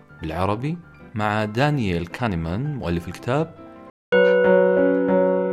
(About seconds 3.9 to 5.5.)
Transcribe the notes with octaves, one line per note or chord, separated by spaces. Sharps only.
F#3 B4
F#3
C#4
F#3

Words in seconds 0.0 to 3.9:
بالعربي مع دانيال كانيمان مؤلف الكتاب